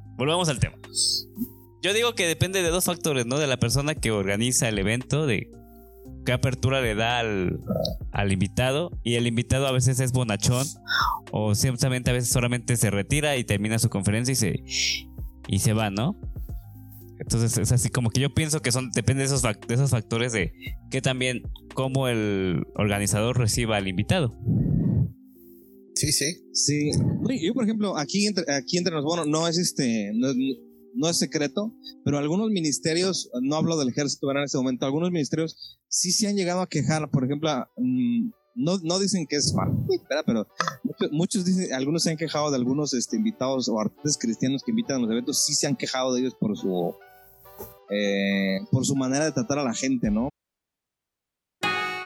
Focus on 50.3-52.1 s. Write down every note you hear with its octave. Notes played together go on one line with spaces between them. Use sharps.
F#4 G#4